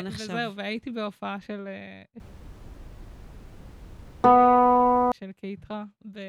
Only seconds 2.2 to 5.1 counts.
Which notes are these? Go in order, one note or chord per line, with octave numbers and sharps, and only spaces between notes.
B3